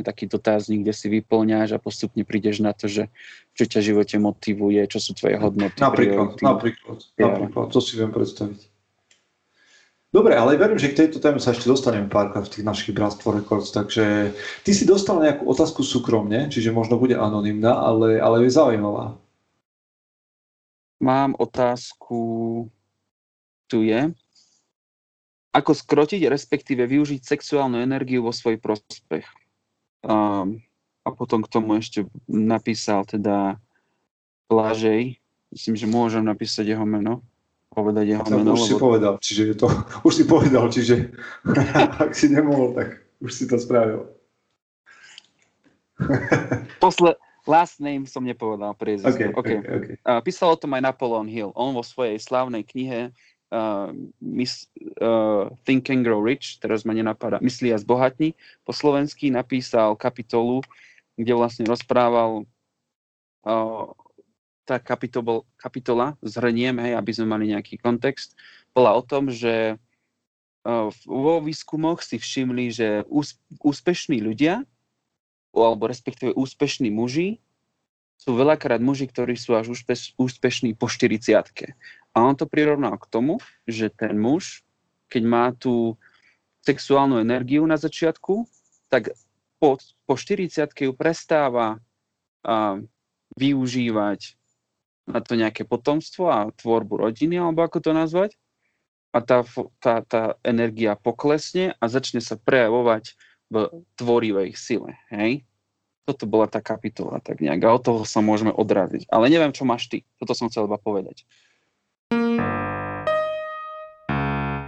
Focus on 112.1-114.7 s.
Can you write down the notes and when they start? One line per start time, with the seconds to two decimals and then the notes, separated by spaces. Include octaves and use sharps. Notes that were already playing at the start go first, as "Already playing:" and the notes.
112.11 A#3
112.38 G1
113.07 D#5
114.09 C#2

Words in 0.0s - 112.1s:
taký dotazník, kde si vyplňaš a postupne prídeš na to, že čo ťa v živote motivuje, čo sú tvoje hodnoty. Napríklad, priority. napríklad, napríklad, to si viem predstaviť. Dobre, ale verím, že k tejto téme sa ešte dostaneme párkrát v tých našich Bratstvo Records, takže ty si dostal nejakú otázku súkromne, čiže možno bude anonimná, ale, ale je zaujímavá. Mám otázku, tu je. Ako skrotiť, respektíve využiť sexuálnu energiu vo svoj prospech. A, a potom k tomu ešte napísal teda Blažej, myslím, že môžem napísať jeho meno, povedať jeho meno. Už lebo... si povedal, čiže to, už si povedal, čiže ak si nemohol, tak už si to spravil. Posle, last name som nepovedal priezvisko. Okay, okay. Okay, okay. Uh, písal o tom aj Napoleon Hill. On vo svojej slávnej knihe uh, mis, uh, Think and Grow Rich, teraz ma nenapadá, Myslí a zbohatní, po slovensky napísal kapitolu, kde vlastne rozprával uh, tá kapitol, kapitola, zhrniem, hej, aby sme mali nejaký kontext, bola o tom, že uh, vo výskumoch si všimli, že ús, úspešní ľudia, alebo respektíve úspešní muži, sú veľakrát muži, ktorí sú až úspeš, úspešní po 40 a on to prirovnal k tomu, že ten muž, keď má tú sexuálnu energiu na začiatku, tak po, po 40 ju prestáva a, využívať na to nejaké potomstvo a tvorbu rodiny, alebo ako to nazvať. A tá, tá, tá energia poklesne a začne sa prejavovať v tvorivej sile. Hej? Toto bola tá kapitola tak nejak a od toho sa môžeme odraziť. Ale neviem, čo máš ty. Toto som chcel iba povedať.